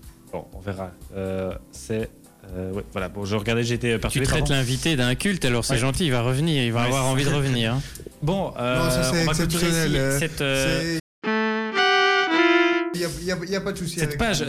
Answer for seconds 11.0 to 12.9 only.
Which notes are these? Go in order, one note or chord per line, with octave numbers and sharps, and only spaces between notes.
A3
G4 F#5
E4 F4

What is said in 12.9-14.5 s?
Il n'y a, y a- y a pas de souci. cette avec page ça.